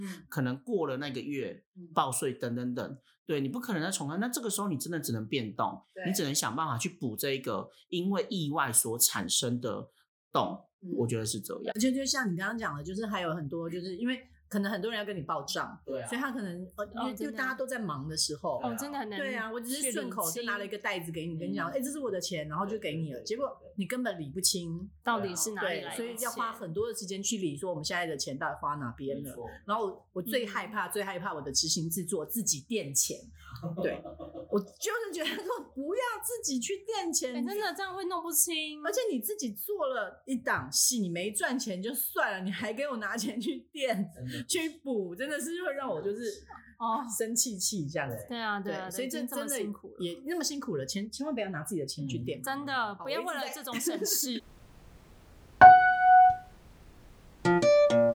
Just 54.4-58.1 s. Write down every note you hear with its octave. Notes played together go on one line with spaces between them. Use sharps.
F#5
F3
D5
A#2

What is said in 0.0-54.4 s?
嗯，可能过了那个月报税等等等，对你不可能再重开。那这个时候你真的只能变动，你只能想办法去补这一个因为意外所产生的洞。我觉得是这样。而且就像你刚刚讲的，就是还有很多，就是因为。可能很多人要跟你报账，对，所以他可能呃，因为就大家都在忙的时候，哦，真的很难。对啊，我只是顺口就拿了一个袋子给你，跟你讲，哎，这是我的钱，然后就给你了。结果你根本理不清到底是哪里来，所以要花很多的时间去理，说我们现在的钱到底花哪边了。然后我最害怕、最害怕我的执行制作自己垫钱，对，我就是觉得说，不要自己去垫钱，哎真的这样会弄不清。而且你自己做了一档戏，你没赚钱就算了，你还给我拿钱去垫去补，真的是会让我就是哦，生气气这样子。对啊，啊，所以这已经这么真的辛苦了，也那么辛苦了，千千万不要拿自己的钱去垫。真的不要为了这种省 事。